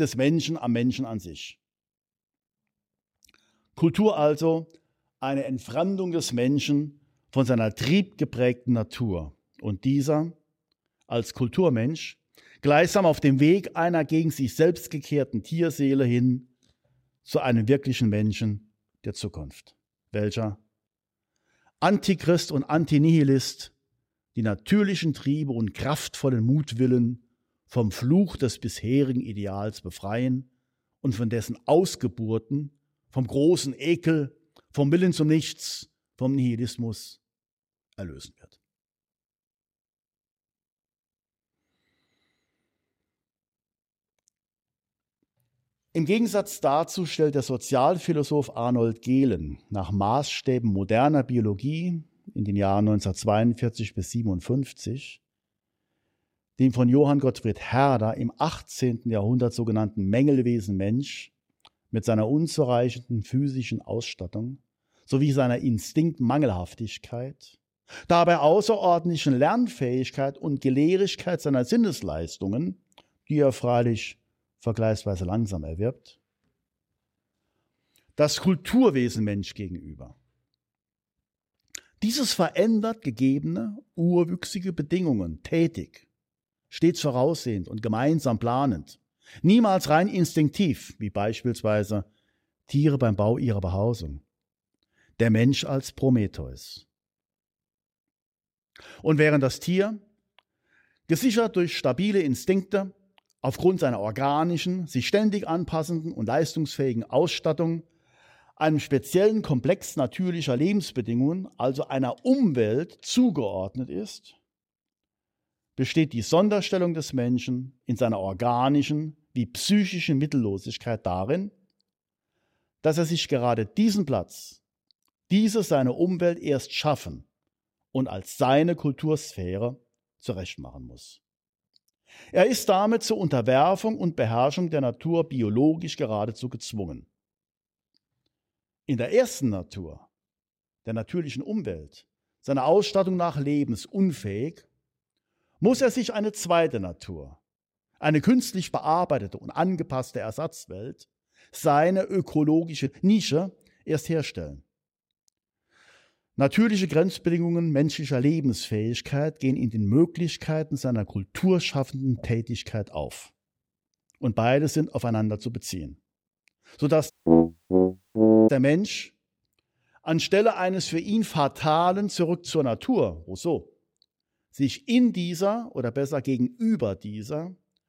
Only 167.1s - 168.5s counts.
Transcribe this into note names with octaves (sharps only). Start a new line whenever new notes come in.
E2
F#2
A2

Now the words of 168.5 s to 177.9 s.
der Mensch anstelle eines für ihn fatalen Zurück zur Natur, Rousseau, sich in dieser oder besser gegenüber dieser